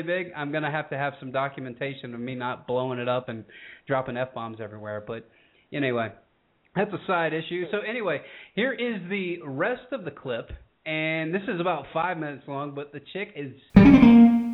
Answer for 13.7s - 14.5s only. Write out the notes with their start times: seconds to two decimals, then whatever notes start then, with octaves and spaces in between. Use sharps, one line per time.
13.76 G3
13.85 C#4
13.94 C4
14.02 A#3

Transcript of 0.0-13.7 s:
big, I'm going to have to have some documentation of me not blowing it up and dropping f bombs everywhere. But anyway, that's a side issue. So anyway, here is the rest of the clip, and this is about five minutes long, but the chick is